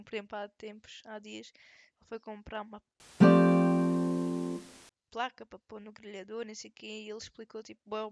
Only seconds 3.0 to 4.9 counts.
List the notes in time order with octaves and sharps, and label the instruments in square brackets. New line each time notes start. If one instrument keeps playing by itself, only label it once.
[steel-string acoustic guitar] F3 A3 C4 G4 D5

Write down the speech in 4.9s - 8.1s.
placa para pôr no grelhador, não sei o quê, e ele explicou tipo bem o